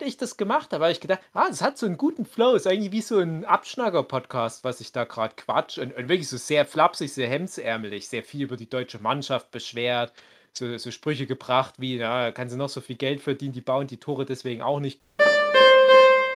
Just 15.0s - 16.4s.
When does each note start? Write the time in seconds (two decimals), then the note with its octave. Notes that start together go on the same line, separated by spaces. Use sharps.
15.20 D5
15.55 C5
15.89 C5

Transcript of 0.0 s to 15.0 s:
ich das gemacht habe, habe ich gedacht, ah, das hat so einen guten Flow, ist eigentlich wie so ein Abschnacker-Podcast, was ich da gerade quatsch. Und, und wirklich so sehr flapsig, sehr hemdsärmelig, sehr viel über die deutsche Mannschaft beschwert. So, so Sprüche gebracht wie, ja, kann sie noch so viel Geld verdienen, die bauen die Tore deswegen auch nicht